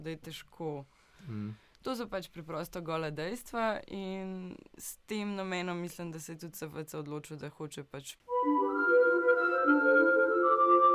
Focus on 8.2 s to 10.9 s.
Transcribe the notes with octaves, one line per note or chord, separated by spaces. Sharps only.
B4 B5
D4
G4 B4
E6
F4 F6
B4
F4
B4
F6
F4 E6
C5
D4 F6
A4 C5
E4
A4 C5
F4 E6
C5 D6
F4
C5